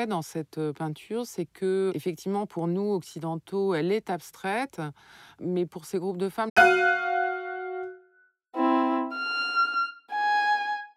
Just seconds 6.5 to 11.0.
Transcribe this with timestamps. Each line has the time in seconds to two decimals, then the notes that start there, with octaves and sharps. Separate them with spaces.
6.57 F#4 F5 F#6 D#7
8.56 C4 E4
9.17 F6
10.13 G#5